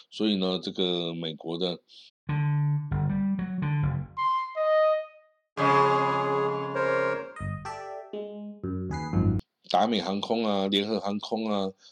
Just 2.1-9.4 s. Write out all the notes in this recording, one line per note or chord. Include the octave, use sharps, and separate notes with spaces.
D3
G1
G3
F#3
D3
F#1
C6
D#5
F2 C#3 G#3 G#4
A#4 C5 C#5
G1 D#5
G4 A4 D5 E5
G#3
F#2
D#2 G#4 B4 C7
G#1 F#2 D#3 F3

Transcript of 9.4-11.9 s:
达美航空啊、联合航空啊